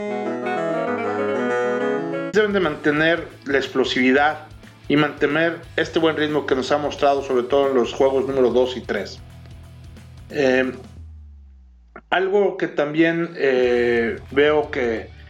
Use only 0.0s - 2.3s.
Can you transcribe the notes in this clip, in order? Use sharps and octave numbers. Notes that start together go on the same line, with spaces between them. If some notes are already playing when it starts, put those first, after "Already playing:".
Already playing: G#3
B2 F#4
B2 E4
G#3
F#4
E3
A#3 D#4
C#4
G#2 B3
G#2 A#3
B3
G#3 C#4
C#4
B2
B3
B2
G#3
C#3 B3
E3
C#4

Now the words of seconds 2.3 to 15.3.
deben de mantener la explosividad y mantener este buen ritmo que nos ha mostrado sobre todo en los juegos número 2 y 3. Em, algo que también eh, veo que,